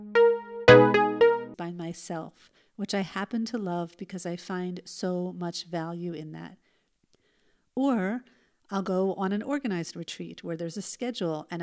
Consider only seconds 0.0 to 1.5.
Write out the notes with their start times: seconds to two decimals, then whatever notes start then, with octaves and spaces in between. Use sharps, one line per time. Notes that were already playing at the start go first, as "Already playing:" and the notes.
Already playing: G#3
0.15 A#4
0.68 B2 G#3 B3 D#4 G#4 B4
0.94 G#4
1.21 A#4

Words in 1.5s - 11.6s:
by myself, which I happen to love because I find so much value in that. Or I'll go on an organized retreat where there's a schedule and